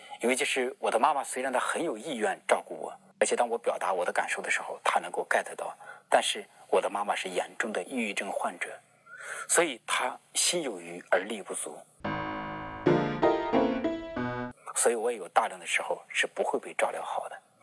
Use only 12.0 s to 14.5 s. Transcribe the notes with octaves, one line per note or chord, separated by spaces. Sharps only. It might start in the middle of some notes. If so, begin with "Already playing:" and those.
G#1
D3 F3 G#3 A#3
E4 F4 G4 A4 A#4 D#5
A#3 C4 C#4 E4 A4 B4
E4
B2